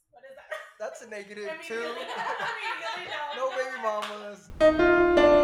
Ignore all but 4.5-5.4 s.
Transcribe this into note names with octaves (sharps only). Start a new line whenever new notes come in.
D#4
F4
D4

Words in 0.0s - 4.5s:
What is that? That's a negative too. Immediately- immediately no. no baby mamas.